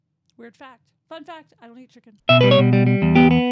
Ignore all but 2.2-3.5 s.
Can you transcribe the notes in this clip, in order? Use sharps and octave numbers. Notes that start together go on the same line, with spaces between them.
B2 E5
B4
G3
C#5
B2
G3
G3
E2
B3 G4
B3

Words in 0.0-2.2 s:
Weird fact. Fun fact: I don't eat chicken.